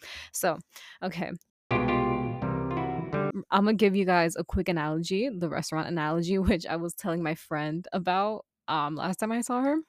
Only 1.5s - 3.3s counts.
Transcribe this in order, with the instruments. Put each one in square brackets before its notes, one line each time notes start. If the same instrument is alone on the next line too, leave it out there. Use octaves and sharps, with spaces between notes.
[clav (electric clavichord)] C2 B2 G#3 F4 G4
F4 G4
C2 C3 E3 G3 A#3
F4
E4 F#4
D3 G3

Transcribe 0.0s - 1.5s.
So, okay,